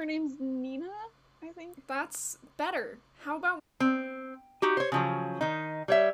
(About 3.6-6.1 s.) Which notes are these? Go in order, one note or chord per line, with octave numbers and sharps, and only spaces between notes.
C4
D#4 F#4 G4
C5 C#5
C#3 F3 F#3
D#3 D#4
G3 C#5 E5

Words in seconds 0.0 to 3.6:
name's Nina, I think. That's better. How about